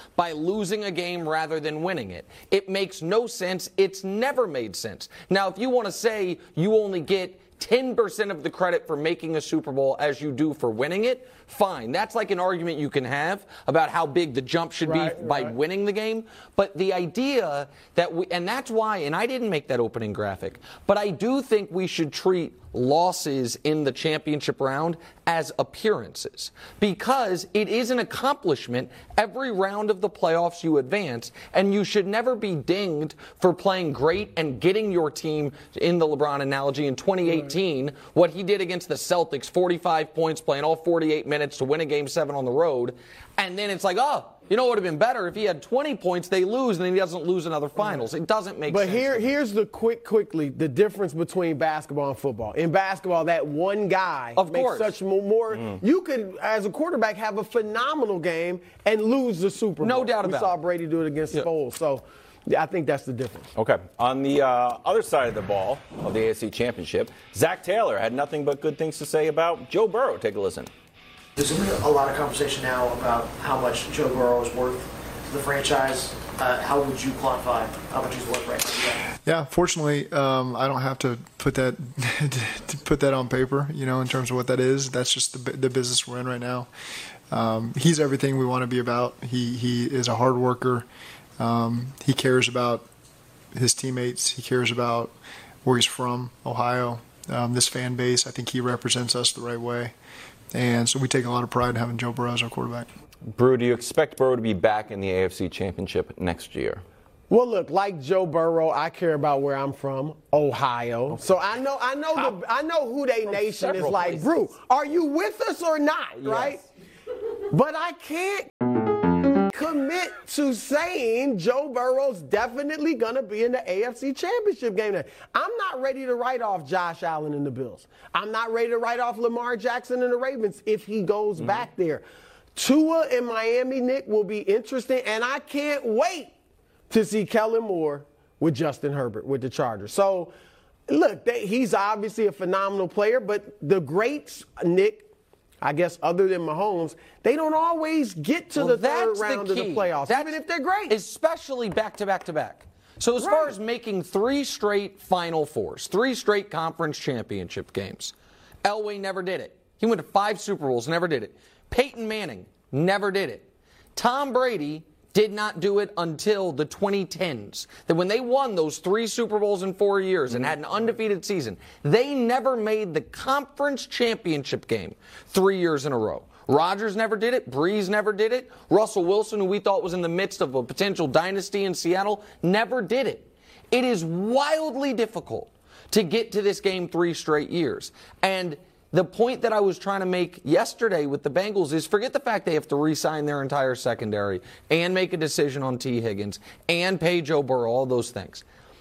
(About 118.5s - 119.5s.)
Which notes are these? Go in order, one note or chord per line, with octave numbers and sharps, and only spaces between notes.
B2
A2
G#4
F2
C#4
G3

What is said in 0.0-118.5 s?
by losing a game rather than winning it. It makes no sense. It's never made sense. Now, if you want to say you only get 10% of the credit for making a Super Bowl as you do for winning it, fine. That's like an argument you can have about how big the jump should Right, be by right. winning the game. But the idea that we, and that's why, and I didn't make that opening graphic, but I do think we should treat losses in the championship round as appearances. Because it is an accomplishment every round of the playoffs you advance and you should never be dinged for playing great and getting your team in the LeBron analogy in 2018 what he did against the Celtics 45 points playing all 48 minutes to win a game 7 on the road and then it's like oh you know what would have been better if he had 20 points they lose and then he doesn't lose another finals it doesn't make sense. But sense here, here's the quick, quickly the difference between basketball and football. In basketball, that one guy Of makes course. such more. Mm. You could, as a quarterback, have a phenomenal game and lose the Super Bowl. No doubt we saw. Brady do it against Yeah. Foles. So, I think that's the difference. Okay. On the uh, other side of the ball of the AFC Championship, Zac Taylor had nothing but good things to say about Joe Burrow. Take a listen. There's a lot of conversation now about how much Joe Burrow is worth to the franchise. Uh, how would you quantify how much he's worth right now? Yeah, fortunately, um, I don't have to put that to put that on paper. You know, in terms of what that is, that's just the, the business we're in right now. Um, he's everything we want to be about. He he is a hard worker. Um, he cares about his teammates. He cares about where he's from, Ohio. Um, this fan base, I think he represents us the right way, and so we take a lot of pride in having Joe Burrow as our quarterback. Brew, do you expect Burrow to be back in the AFC Championship next year? Well, look, like Joe Burrow, I care about where I'm from, Ohio. So I know, I know, the, I know who they nation is like. places. Brew, are you with us or not? Right. But I can't